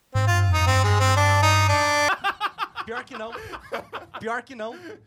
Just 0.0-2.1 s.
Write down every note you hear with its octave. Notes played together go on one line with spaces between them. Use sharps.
G#2 C4
G2 F4
F2 D#4
G2 C4
G#3
C4
D4
D#4
D4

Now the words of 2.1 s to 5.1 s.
Pior que não. Pior que não.